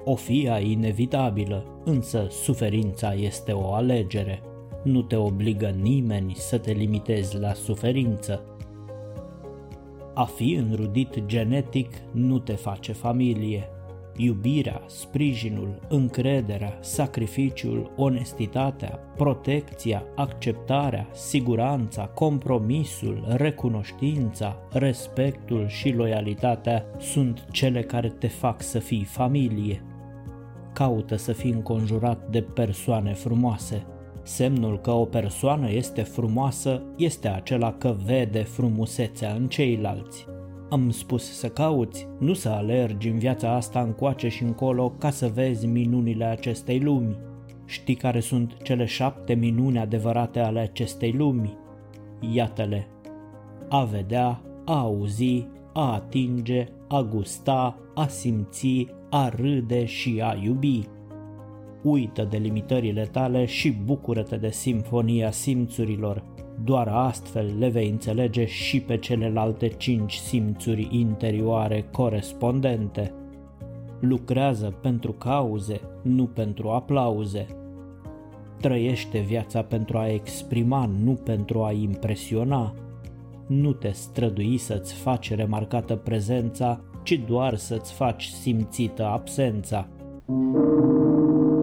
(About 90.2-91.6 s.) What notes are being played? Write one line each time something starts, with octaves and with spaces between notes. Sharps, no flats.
C3
D#3 A#3 D4
C3
D#3 A#3 D4
C3